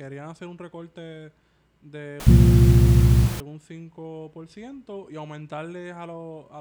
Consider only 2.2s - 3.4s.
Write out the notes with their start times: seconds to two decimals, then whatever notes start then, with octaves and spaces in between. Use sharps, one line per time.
2.26 C2 A#2 F3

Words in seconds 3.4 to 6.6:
un 5% y aumentarles a, lo- a